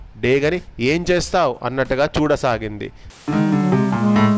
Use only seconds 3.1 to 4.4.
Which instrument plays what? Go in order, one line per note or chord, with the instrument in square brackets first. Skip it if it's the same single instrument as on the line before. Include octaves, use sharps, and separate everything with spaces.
[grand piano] D3
[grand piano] D#3 [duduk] G#3
[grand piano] D3 [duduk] G3
[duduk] F#3
[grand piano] C3
[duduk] G#3
[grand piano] A#2 [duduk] G3
[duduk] G#3
[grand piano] A2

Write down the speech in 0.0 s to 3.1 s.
డేగని ఏం చేస్తావు? అన్నట్టుగా చూడసాగింది.